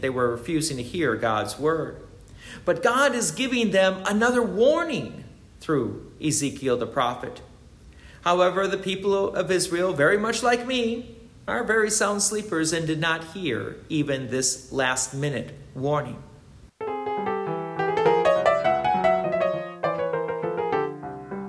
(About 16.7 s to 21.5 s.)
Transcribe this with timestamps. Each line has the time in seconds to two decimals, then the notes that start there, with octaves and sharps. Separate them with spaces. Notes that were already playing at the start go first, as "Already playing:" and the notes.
16.81 A4
16.87 C4 G#4
17.06 G#4
17.17 G3
17.26 G4 A4
17.46 E3
17.76 E3 G4
17.88 G#4
17.97 A4
18.05 F3 G#4 A#4
18.25 C#5 D#5
18.36 C2
18.46 D5 E5
18.64 C#2 E5 F#5
18.84 F#5 G#5
18.94 F#3
19.04 E5 F#5
19.24 F3 D#5
19.32 E5
19.40 C#5 D#5
19.54 F3
19.83 E3 C5 D5
19.98 B4 C#5
20.13 E3 A#4 C5
20.28 A#4 C5
20.42 F3 A4 B4
20.57 G#4 A#4
20.72 D3 G4 A4
21.03 C2
21.31 G3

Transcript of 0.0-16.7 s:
They were refusing to hear God's word. But God is giving them another warning through Ezekiel the prophet. However, the people of Israel, very much like me, are very sound sleepers and did not hear even this last minute warning.